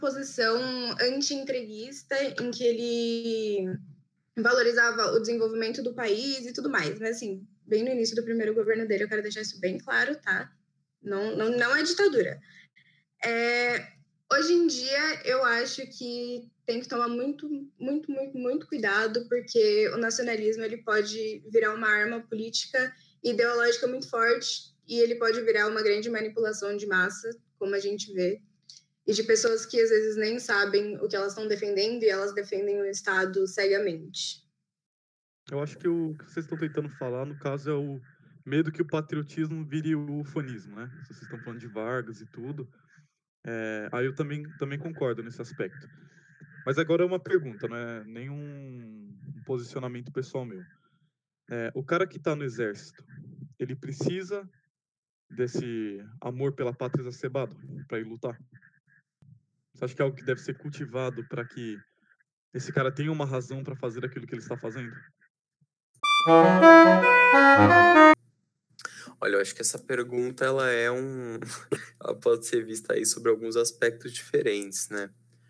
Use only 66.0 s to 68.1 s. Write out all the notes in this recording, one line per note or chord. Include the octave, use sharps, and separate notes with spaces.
D6
E3
F#3
E4
F#3
B4
C#4
G#2
F4
D#4